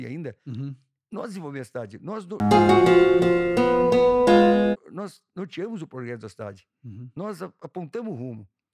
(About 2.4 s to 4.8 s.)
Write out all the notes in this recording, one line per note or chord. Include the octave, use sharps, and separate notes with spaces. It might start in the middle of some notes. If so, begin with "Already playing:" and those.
Already playing: G#2
F3 F4 G#4
F#4
F3
F3
B3
B3
G#3 F4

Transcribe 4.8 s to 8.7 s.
nós norteamos o progresso da cidade, uhum. nós apontamos o rumo,